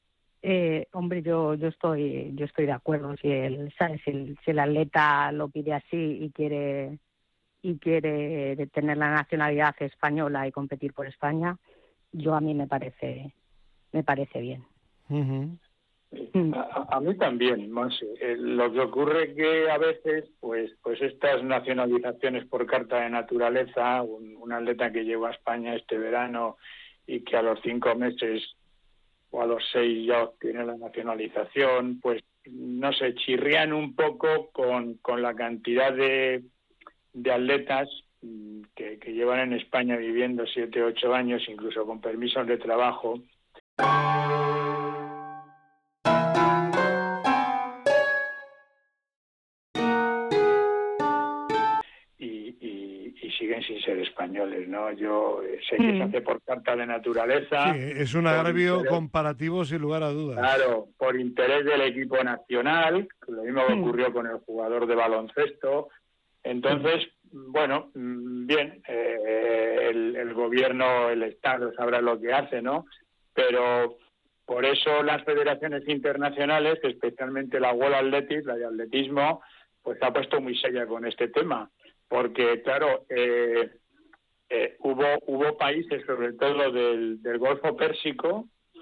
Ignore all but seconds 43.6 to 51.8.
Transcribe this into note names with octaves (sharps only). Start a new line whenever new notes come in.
D3 G5 C#6
E3 A#3 E5
E3 F4
F#3 C5
B3 C4 G5 G#5
C#5 G#5
A#3 D#5 F#5
G#4 B4 F#5
D4
A4 G5